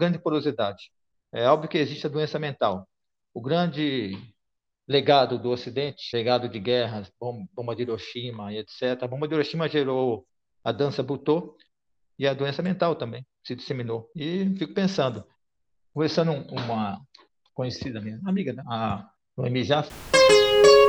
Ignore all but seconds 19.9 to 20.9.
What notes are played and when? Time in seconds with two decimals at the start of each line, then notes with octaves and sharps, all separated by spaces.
20.14 C5
20.29 G#4
20.64 C#5